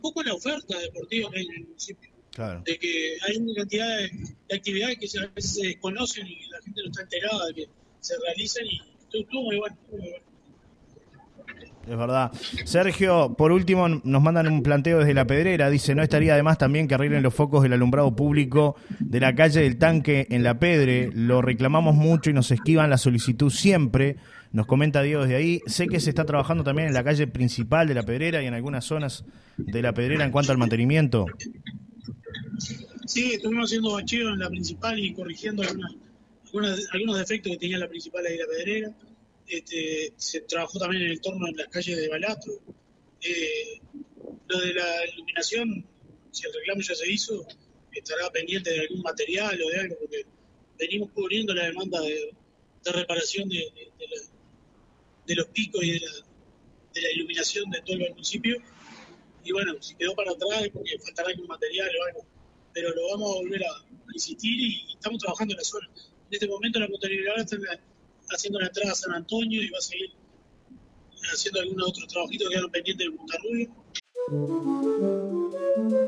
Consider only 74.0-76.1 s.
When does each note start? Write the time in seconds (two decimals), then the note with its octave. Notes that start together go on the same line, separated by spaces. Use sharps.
74.16 B4
74.30 D3
74.48 E4
74.64 C#4
74.84 A4
75.00 G3
75.30 F4
75.53 C#5
75.76 A3
75.91 C5